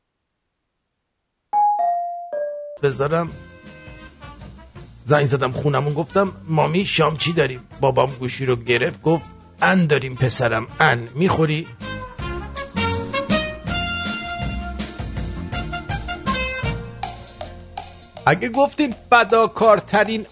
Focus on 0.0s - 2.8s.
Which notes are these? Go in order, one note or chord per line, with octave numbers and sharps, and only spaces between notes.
G#5
F5
D5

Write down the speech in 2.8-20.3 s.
بذارم. زنگ زدم خونمون گفتم مامی شام چی داریم؟ بابام گوشی رو گرفت گفت ان داریم پسرم ان. می‌خوری؟ اگه گفتین فداکارترین